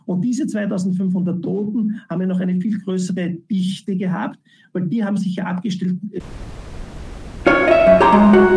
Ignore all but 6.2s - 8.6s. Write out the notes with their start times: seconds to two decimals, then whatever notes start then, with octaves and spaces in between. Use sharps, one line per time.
7.47 F4 C#5
7.68 D#5 E5
7.87 F#2
8.01 G4 C#5 A#5 C6
8.12 G#3
8.33 F#4